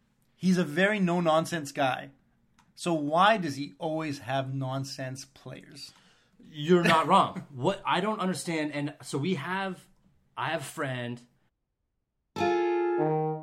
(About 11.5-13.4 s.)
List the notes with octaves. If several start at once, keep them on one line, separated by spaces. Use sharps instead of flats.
F4 G#4 A4
D#3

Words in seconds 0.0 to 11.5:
He's a very no nonsense guy. So why does he always have nonsense players? You're not wrong. What I don't understand, and so we have, I have a friend